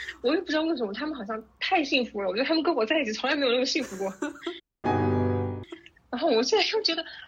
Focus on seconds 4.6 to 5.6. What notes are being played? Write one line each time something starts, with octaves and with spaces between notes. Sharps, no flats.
G1 B2 D#4 F#4 G4 G#5